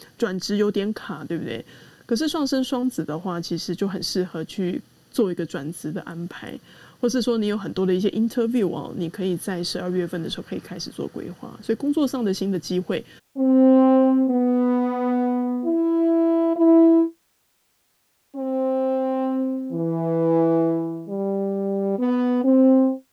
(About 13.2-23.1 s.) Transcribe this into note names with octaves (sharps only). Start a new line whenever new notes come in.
C4
B3
E4
E4
C4
E3
G3
B3
C4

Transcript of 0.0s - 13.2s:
转职有点卡，对不对？可是上升双子的话，其实就很适合去做一个转职的安排，或是说你有很多的一些 interview 哦，你可以在十二月份的时候可以开始做规划。所以工作上的新的机会、